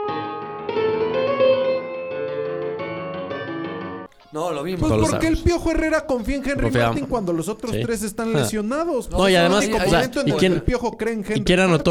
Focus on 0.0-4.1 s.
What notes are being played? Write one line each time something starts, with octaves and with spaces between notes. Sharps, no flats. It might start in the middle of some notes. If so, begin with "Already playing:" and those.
Already playing: G#4
D#3
D#3
D#2
D#2
A#4
E2 A4
E2 A#4
B4
B2 C5
B2 C#5
E2 C5
B4
E2 C5
F2
F2
D3
D3
F2
F2
E3 C#5
F#2
F#2
C#3 D5
E3
F#2
F#2